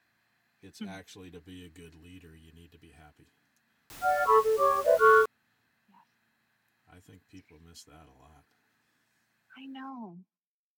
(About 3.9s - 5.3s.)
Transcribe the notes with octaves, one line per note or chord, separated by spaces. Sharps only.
D5 F#5 F6
A4 B5 C#6 E6
A4
G4 C#5 C#6 D6
B4 C5 D5 E5
A4 C#6 F6 F#6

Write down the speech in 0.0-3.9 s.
it's mm-hmm. actually to be a good leader, you need to be happy.